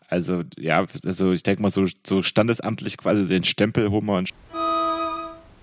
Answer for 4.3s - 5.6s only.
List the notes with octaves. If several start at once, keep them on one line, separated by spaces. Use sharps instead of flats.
E4 D#6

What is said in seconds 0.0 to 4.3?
Also, ja, also ich denke mal, so, so standesamtlich quasi den Stempel holen wir uns